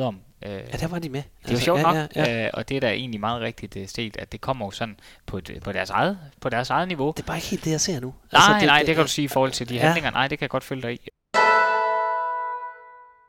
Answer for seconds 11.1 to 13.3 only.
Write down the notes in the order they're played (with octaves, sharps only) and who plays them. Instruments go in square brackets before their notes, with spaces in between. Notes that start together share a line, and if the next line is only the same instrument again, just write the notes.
[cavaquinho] A4 B4 E5